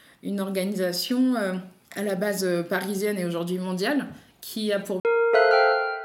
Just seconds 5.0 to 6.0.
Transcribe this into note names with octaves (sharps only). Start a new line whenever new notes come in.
A#4
A4 C5 E5 F5 F#6
G5 F6